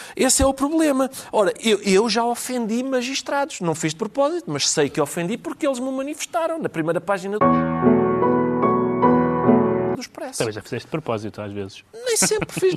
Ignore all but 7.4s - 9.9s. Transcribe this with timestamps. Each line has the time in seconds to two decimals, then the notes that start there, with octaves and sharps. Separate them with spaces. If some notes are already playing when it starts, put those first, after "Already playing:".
7.41 E2 C#5 C#6
7.82 B2 F#3 A3
8.22 E2 B4 B5
8.62 B2 F#3 A3 C#5 C#6
9.02 E2 B4 B5
9.44 B2 F#3 A3